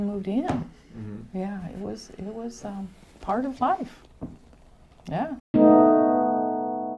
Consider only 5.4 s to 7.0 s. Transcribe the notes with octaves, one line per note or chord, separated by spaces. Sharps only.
A3 B3 D#4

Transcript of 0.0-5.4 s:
moved in. Mm-hmm. Yeah, it was it was um, part of life. Yeah.